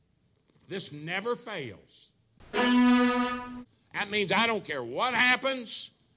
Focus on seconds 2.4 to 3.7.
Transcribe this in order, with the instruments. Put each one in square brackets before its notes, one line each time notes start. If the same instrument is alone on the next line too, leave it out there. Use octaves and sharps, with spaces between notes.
[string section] B3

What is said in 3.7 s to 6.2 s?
That means I don't care what happens,